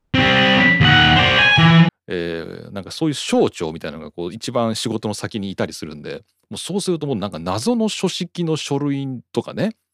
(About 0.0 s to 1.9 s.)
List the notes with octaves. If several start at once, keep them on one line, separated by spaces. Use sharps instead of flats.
G3 C4
D#2 F#5
C5 D5
G#5
E3